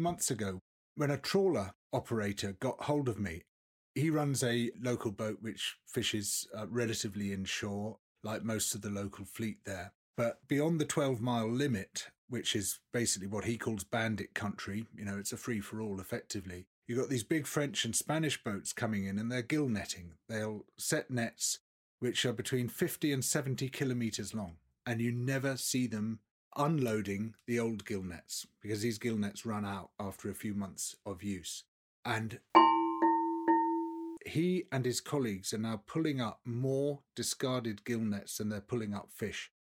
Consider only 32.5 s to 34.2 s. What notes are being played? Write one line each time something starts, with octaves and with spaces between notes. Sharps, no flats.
E4 G#5 C6
E4
E4